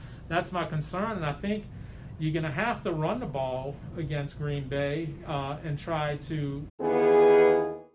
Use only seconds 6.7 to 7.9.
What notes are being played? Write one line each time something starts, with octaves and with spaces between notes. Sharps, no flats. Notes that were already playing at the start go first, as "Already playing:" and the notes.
D#2 E3 B3 G#4